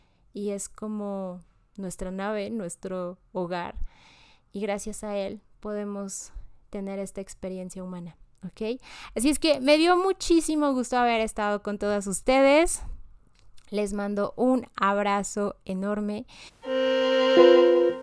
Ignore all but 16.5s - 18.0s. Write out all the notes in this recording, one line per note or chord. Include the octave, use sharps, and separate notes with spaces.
C4 A#4
F4 B4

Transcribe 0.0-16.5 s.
y es como nuestra nave, nuestro hogar, y gracias a él podemos tener esta experiencia humana. ¿Ok? Así es que me dio muchísimo gusto haber estado con todas ustedes. Les mando un abrazo enorme